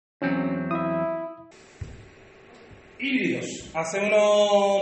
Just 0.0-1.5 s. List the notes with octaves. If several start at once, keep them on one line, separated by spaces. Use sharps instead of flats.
E2 F#3 C4 C#4
E4 E5 D#6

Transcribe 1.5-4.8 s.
Híbridos. Hace unos